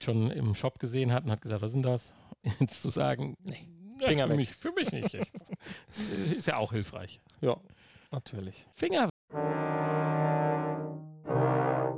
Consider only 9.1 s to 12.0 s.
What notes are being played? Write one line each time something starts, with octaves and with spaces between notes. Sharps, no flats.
F#2 D3 D#3
C2 C3 D#3